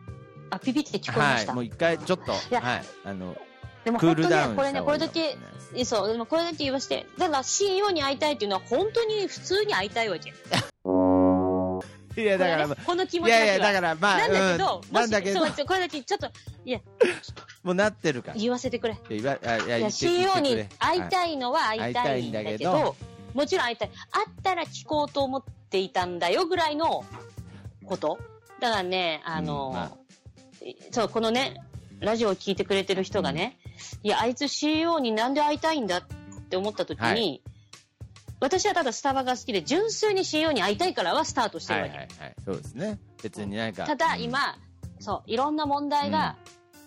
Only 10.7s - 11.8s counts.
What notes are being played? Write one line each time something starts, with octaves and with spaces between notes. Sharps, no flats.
F#2
F#2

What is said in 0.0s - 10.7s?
あ、ピピって聞こえました。はい。もう一回ちょっと、やはい。あの、でもクールダウン本当ね、これね、これだけそう、でもこれだけ言わして、だから CEO に会いたいっていうのは本当に普通に会いたいわけ。